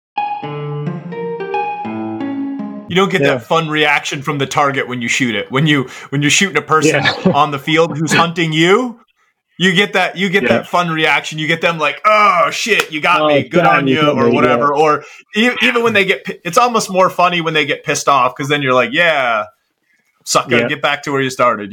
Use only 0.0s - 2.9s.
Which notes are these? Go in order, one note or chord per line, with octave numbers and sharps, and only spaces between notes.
G#5
D3
F3
A#4
G4
G#5
A2
C#4
G#3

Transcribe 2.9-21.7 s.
You don't get Yeah. that fun reaction from the target when you shoot it. When you when you're shooting a person Yeah. on the field who's hunting you, you get that. You get Yeah. that fun reaction. You get them like, "Oh shit, you got Oh, me, good damn, on you you," or me, whatever. Or e- even when they get, pi- it's almost more funny when they get pissed off because then you're like, "Yeah." Sucker, Yeah. get back to where you started.